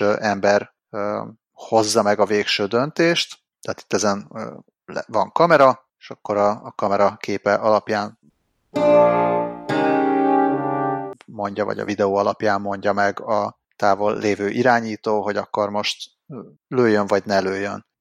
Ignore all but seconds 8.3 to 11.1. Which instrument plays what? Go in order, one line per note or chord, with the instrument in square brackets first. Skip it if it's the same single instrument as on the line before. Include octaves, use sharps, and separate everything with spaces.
[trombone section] A#1 F3 G#4 [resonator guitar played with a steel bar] D4
[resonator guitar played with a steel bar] D#3 G#3 [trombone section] C#4 G4
[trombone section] C#3 D4 G4